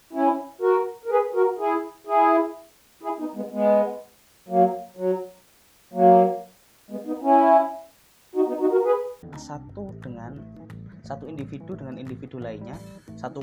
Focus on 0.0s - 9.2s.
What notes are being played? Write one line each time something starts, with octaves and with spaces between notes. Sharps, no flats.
C#4 E4
F#4 A#4
A#4
G#4 B4
F#4 A#4
E4 G#4
E4 G#4
E4 G#4
B3 D#4
G#3 B3
G#3 B3
F#3 A#3
F#3
F#3 A#3
G#3 B3
B3 D#4
C#4 E4
D#4 F#4
B3 D#4
D#4 F#4
F#4 A#4
G#4 B4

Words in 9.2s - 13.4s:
satu dengan satu individu dengan individu lainnya, satu